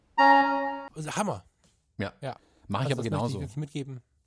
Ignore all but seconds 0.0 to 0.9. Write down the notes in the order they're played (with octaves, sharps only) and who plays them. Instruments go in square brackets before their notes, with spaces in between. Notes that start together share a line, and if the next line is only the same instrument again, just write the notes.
[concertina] C#4 A#5